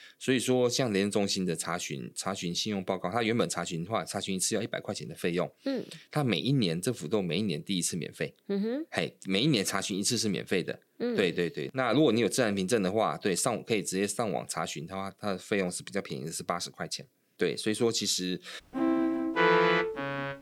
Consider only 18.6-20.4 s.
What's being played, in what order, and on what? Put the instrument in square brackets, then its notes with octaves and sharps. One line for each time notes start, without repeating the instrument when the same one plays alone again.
[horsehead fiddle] C4 E4
[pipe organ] E3 F3 B4 [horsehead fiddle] A4
[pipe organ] C#3 [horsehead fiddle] C#4